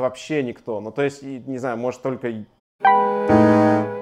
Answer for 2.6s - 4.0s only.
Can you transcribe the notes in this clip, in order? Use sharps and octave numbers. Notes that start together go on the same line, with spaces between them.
G#3 B4 G5 B5
A2 D#4